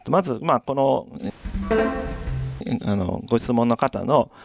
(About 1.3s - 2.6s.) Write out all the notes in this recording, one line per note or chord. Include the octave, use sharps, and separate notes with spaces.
A3
G3
E3
A3
C4
A3
D3
E3
C3